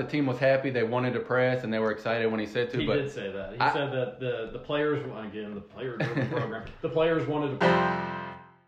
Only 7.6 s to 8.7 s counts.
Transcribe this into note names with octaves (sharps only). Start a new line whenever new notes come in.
F2 C3 F3 G3 C5 B5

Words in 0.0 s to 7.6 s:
the team was happy, they wanted to press, and they were excited when he said to. He but did say that. He I, said that the the players again the player program the players wanted to